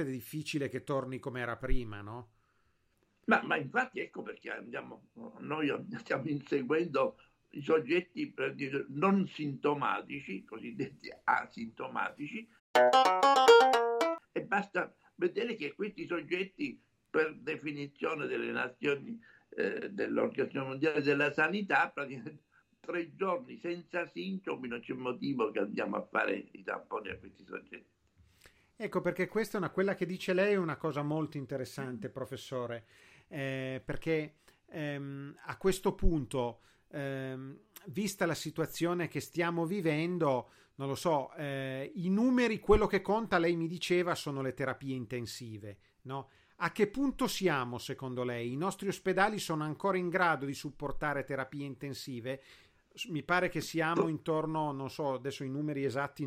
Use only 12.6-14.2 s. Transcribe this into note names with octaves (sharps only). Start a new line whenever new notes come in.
B2
C4
F#3
C#4
C4
A#4
C4
A#3
E4